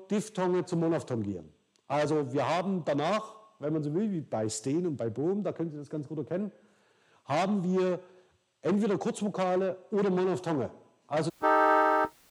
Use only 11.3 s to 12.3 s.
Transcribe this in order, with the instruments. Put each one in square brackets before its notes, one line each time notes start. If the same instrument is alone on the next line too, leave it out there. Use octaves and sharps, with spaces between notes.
[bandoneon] D#4 G4 A4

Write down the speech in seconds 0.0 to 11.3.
Diphthonge zu monophthongieren. Also wir haben danach, wenn man so will, wie bei Steen und bei Bohm, da können Sie das ganz gut erkennen, haben wir entweder Kurzvokale oder Monophthonge, also